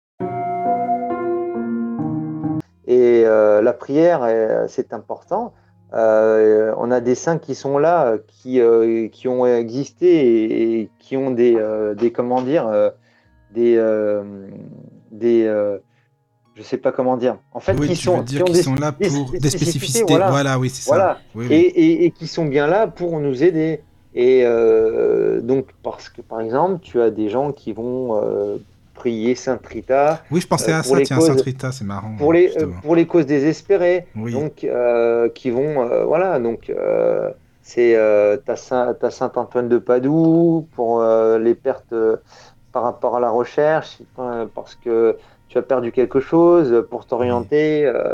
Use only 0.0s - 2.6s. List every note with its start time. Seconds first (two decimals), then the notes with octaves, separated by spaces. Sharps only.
0.20 F#3 F5
0.65 B3
1.10 F4
1.54 A#3
1.99 D#3
2.43 D#3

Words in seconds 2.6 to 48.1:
et la prière, c'est important. Euh, on a des saints qui sont là, qui, euh, qui ont existé et, qui ont des, euh, des comment dire, des, des je sais pas comment dire. En fait, qui sont, qui, sont là pour des, spécificités. Voilà. oui, c'est ça. Et, et, qui sont bien là pour nous aider. Et donc, parce que par exemple, tu as des gens qui vont prier Sainte Rita. Oui, je pensais à euh, ça, tiens, Sainte Rita, c'est marrant. Pour les, euh, pour les causes désespérées, donc, euh, qui vont, voilà, donc, c'est ta, Saint, Saint Antoine de Padoue pour les pertes par rapport à la recherche, parce que tu as perdu quelque chose, pour t'orienter,